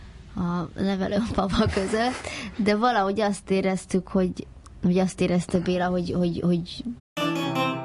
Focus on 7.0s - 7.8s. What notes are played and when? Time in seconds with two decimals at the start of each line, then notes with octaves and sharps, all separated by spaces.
7.17 E3 D4
7.36 C#4
7.43 C3
7.56 C4
7.69 C3